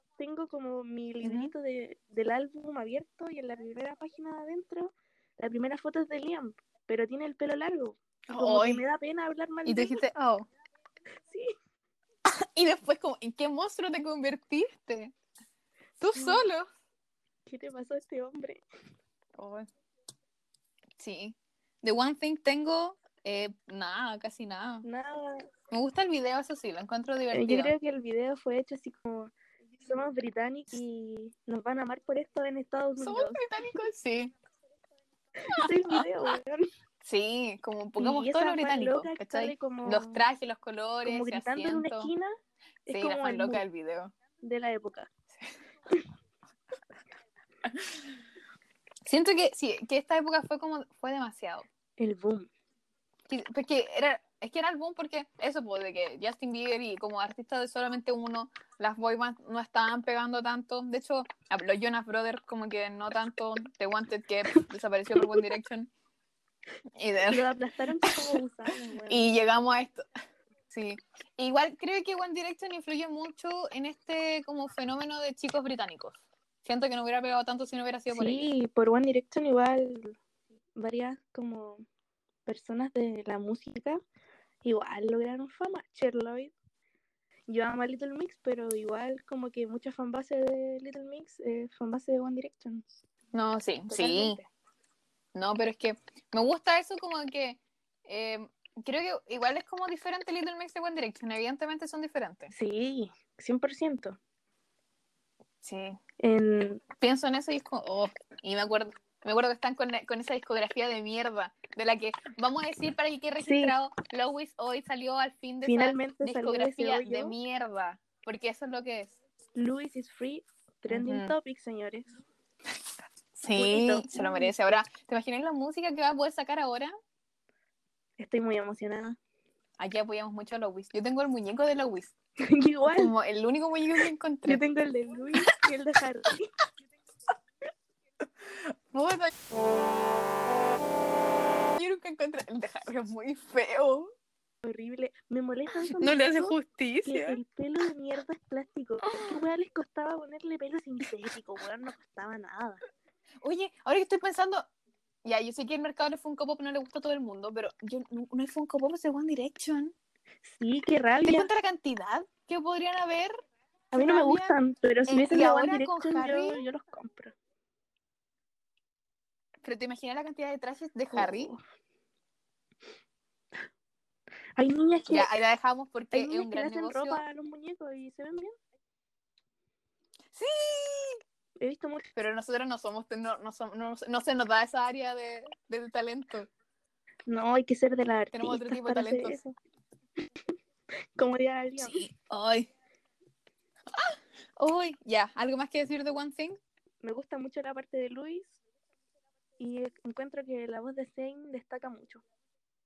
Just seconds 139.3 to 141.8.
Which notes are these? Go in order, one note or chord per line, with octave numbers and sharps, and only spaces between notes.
D2 D3 G3 A3
B3
E2 C3 F3 G#3 D4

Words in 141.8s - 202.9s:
yo nunca encontré. El de Harry es muy feo. horrible. Me molesta No le hace que justicia. el pelo de mierda es plástico. ¿Qué weá les costaba ponerle pelo sintético? Weón, no costaba nada. Oye, ahora que estoy pensando, ya, yo sé que el mercado de Funko Pop no le gusta a todo el mundo, pero yo no, no hay Funko Pop de One Direction. Sí, qué ¿Te rabia. cuenta la cantidad que podrían haber? A mí no me gustan, pero si Eh, hubiesen la One Direction, yo los compro. Pero te imaginas la cantidad de trajes de Harry. Hay niñas que, Ya, ahí la dejamos porque hay es un que gran hacen negocio. ropa a los muñecos y se ven bien. Sí, He visto mucho. pero nosotros no somos, no, no, somos- no, no se nos da esa área de, del talento. No, hay que ser de la Tenemos artista otro tipo de talentos. Como diría Liam. Sí. Ay. Uy, ya, ¿algo más que decir de One Thing? Me gusta mucho la parte de Luis y encuentro que la voz de Zane destaca mucho.